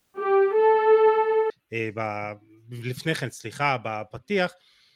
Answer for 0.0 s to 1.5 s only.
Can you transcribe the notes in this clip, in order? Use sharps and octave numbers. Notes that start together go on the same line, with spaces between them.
G4
A4